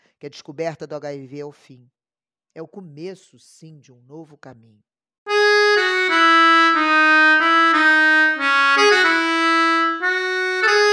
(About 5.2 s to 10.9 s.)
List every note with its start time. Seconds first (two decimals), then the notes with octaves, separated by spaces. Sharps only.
5.29 G#4
5.77 F#4
6.10 E4
6.76 D#4
7.41 E4
7.73 D#4
8.38 C#4
8.77 G#4
8.91 F#4
9.04 E4
10.02 F#4
10.63 A4
10.68 G#4